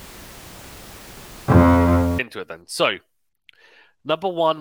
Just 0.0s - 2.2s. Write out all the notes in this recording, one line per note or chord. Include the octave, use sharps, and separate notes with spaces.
F2